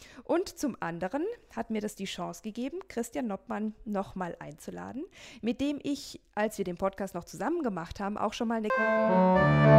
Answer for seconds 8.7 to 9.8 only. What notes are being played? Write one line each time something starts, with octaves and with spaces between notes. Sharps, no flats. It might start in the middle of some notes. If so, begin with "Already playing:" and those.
Already playing: C5
A3
F#3
D2 D5
A3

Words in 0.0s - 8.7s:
und zum anderen hat mir das die Chance gegeben, Christian Noppmann nochmal einzuladen, mit dem ich, als wir den Podcast noch zusammen gemacht haben, auch schon mal eine